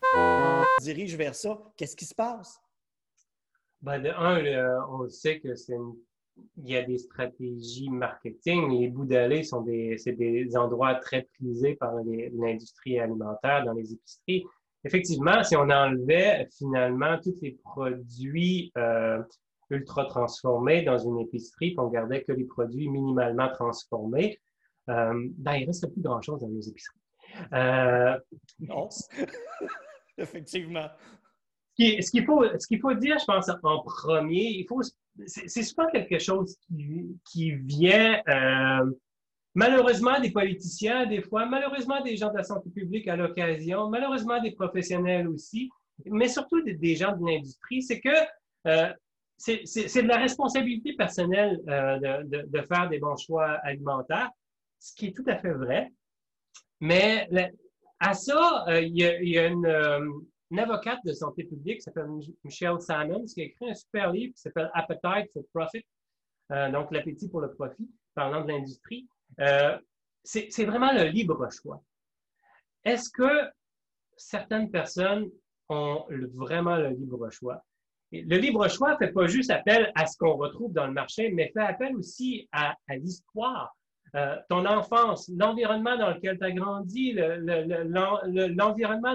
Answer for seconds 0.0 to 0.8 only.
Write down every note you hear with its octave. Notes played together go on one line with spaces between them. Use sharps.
C5
F2 B4
C#3 E3
C5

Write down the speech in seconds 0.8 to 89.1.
dirigent vers ça. Qu'est-ce qui se passe? Ben de un, on sait que c'est il y a des stratégies marketing. Les bouts d'allées sont des, des endroits très prisés par l'industrie alimentaire dans les épiceries effectivement, si on enlevait finalement tous les produits euh, ultra transformés dans une épicerie, qu'on gardait que les produits minimalement transformés, euh, ben, il ne reste plus grand-chose dans nos épiceries. Euh, non, effectivement. Ce qu'il faut, ce qu'il faut dire, je pense, en premier, il faut, c'est souvent quelque chose qui, qui vient euh, Malheureusement, des politiciens, des fois, malheureusement, des gens de la santé publique à l'occasion, malheureusement, des professionnels aussi, mais surtout des, gens de l'industrie, c'est que euh, c'est de la responsabilité personnelle euh, de, de, faire des bons choix alimentaires, ce qui est tout à fait vrai. Mais à ça, euh, il, y a, y a, une, une avocate de santé publique qui s'appelle Michelle Salmons qui a écrit un super livre qui s'appelle Appetite for Profit, donc l'appétit pour le profit, parlant de l'industrie. Euh, c'est vraiment le libre choix. Est-ce que certaines personnes ont vraiment le libre choix? Le libre choix ne fait pas juste appel à ce qu'on retrouve dans le marché, mais fait appel aussi à, l'histoire. Euh, ton enfance, l'environnement dans lequel tu as grandi, l'environnement